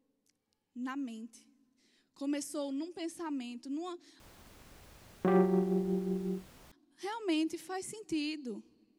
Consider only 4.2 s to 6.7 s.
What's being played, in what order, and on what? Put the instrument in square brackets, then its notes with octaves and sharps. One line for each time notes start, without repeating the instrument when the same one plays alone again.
[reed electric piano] F#3 F4 G4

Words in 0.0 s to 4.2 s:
na mente, começou num pensamento, numa...